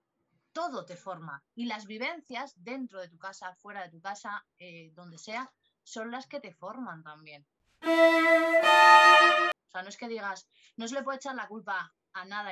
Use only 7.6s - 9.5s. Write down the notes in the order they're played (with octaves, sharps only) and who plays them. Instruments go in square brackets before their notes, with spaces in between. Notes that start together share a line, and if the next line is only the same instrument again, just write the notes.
[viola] E4 [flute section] E5
[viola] F4 D#5 [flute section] A5